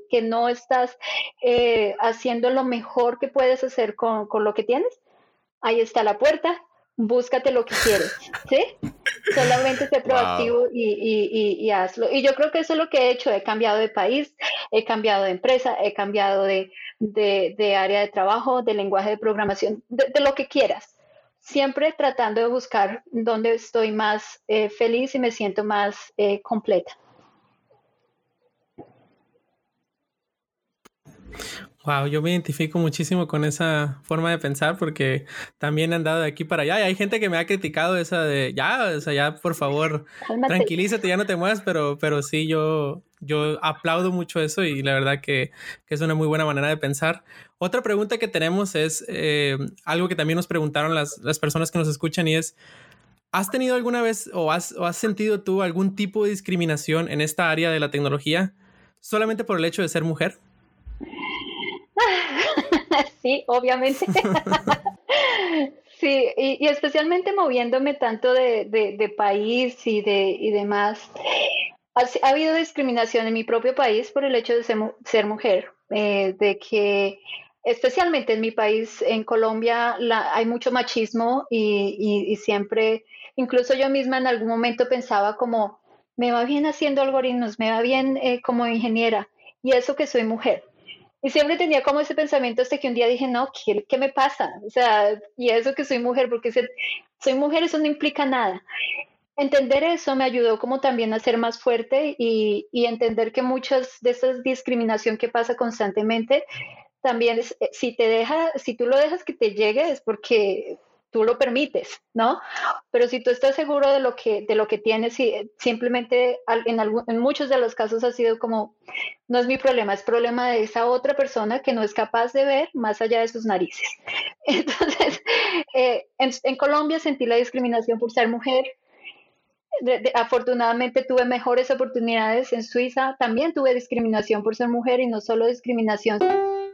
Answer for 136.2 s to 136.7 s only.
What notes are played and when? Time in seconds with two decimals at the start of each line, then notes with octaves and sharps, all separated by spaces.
136.21 F#4
136.30 G4